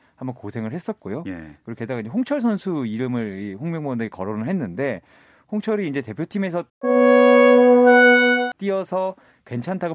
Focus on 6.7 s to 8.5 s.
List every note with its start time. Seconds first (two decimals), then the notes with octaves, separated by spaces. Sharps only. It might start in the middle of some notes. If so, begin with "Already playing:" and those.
6.84 B3 C#5
7.87 F#5